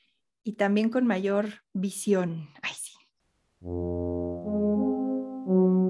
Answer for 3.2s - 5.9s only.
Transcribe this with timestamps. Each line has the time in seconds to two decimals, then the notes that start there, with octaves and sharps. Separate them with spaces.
3.64 F2
4.45 G#3
4.76 C4
5.47 F#3